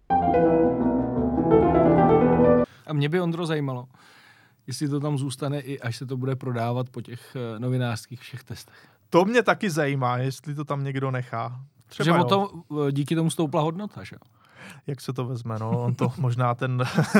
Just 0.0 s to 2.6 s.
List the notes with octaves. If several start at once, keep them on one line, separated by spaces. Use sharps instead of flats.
F2 G5
F5
E3
B4
C2 E4
B2
C2
B2
D2
C3 E3
D2 A4
F4
C3 E3
E4
E2 D4
G4
B2
A4
E2 B4
B4
B2
D5